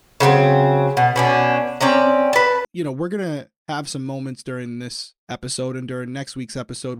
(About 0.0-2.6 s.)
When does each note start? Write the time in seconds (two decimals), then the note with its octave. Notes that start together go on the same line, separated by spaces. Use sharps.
0.20 C#3 F#3 B3 C4
0.97 B2
1.16 B2 C#4 D4
1.81 C4 C#4 D5 A#5
2.33 B4 A5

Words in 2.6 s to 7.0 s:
You know, we're gonna have some moments during this episode and during next week's episode